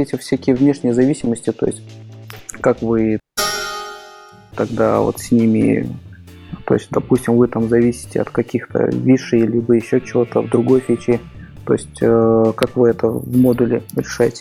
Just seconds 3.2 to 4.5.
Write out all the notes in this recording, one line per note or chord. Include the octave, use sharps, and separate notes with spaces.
F#4 G#4 D#5 F5 G5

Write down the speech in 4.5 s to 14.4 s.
тогда вот с ними, то есть, допустим, вы там зависите от каких-то вишей, либо еще чего-то в другой фиче, то есть э, как вы это в модуле решаете,